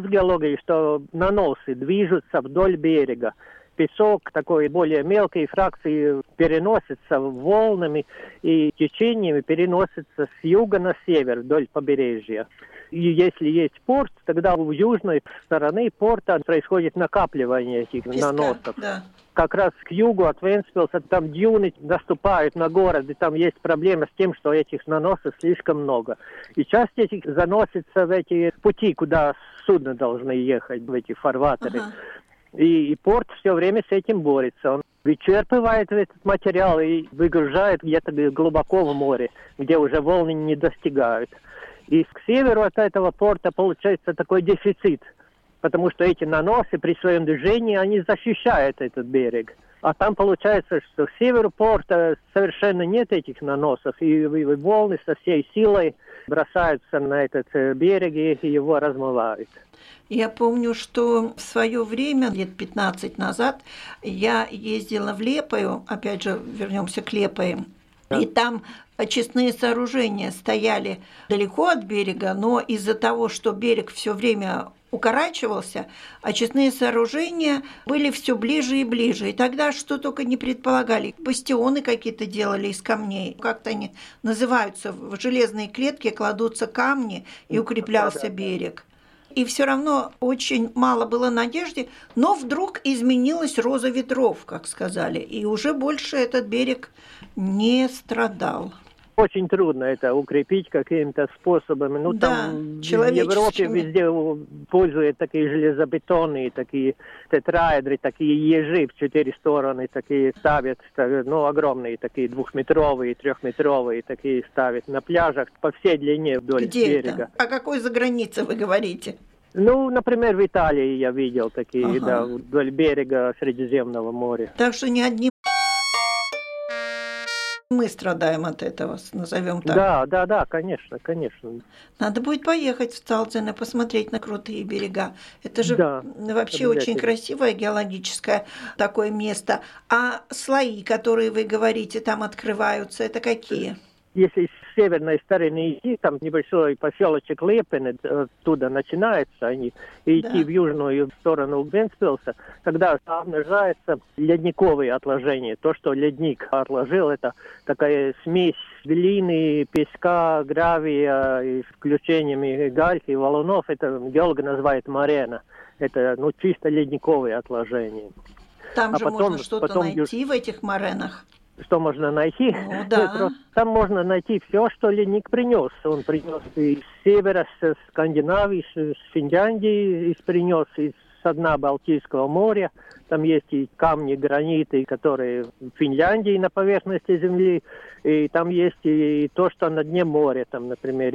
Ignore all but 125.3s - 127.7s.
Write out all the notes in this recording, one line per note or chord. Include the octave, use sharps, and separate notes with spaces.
F#5 G5 C#6
F5 A#5 D6
D5
A#3
A#4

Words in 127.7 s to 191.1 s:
мы страдаем от этого, назовем так. Да, да, да, конечно, конечно. Надо будет поехать в Сталцин и посмотреть на крутые берега. Это же да, вообще очень красивое геологическое такое место. А слои, которые вы говорите, там открываются, это какие? Если с северной стороны идти, там небольшой поселочек Лепене, оттуда начинается, они, и идти да. в южную сторону Венспилса, тогда обнажается ледниковые отложения. То, что ледник отложил, это такая смесь глины, песка, гравия, и с включениями гальки, валунов, это геолог называет марена. Это ну, чисто ледниковые отложения. Там а же потом, можно что-то найти юж... в этих моренах что можно найти. Ну, да. Там можно найти все, что ледник принес. Он принес из севера, с Скандинавии, с Финляндии, из принес из с дна Балтийского моря. Там есть и камни, граниты, которые в Финляндии на поверхности земли. И там есть и то, что на дне моря. Там, например,